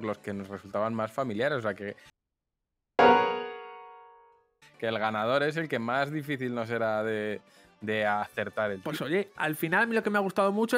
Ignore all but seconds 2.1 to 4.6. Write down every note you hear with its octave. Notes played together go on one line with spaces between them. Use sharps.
G#4 A#4 B4 C#5 F5 F#5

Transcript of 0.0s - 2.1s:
los que nos resultaban más familiares. O sea, que,